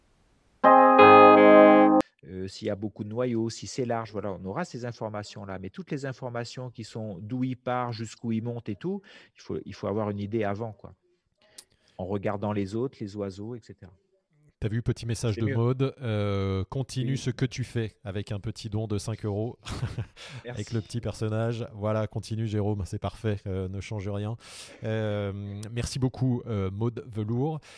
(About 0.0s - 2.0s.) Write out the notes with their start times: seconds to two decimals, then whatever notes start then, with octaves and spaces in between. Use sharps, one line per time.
0.64 C4 G#4 D#5
0.99 G#2 D#3 G#4
1.36 G#3